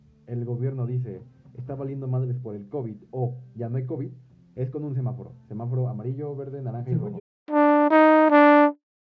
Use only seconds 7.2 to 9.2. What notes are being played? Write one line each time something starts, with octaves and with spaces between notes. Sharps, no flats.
D4
D#4
D4